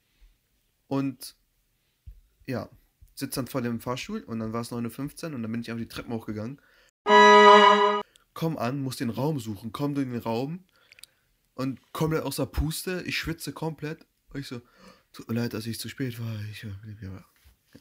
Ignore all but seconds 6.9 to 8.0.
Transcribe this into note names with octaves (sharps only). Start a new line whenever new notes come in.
G#3 B5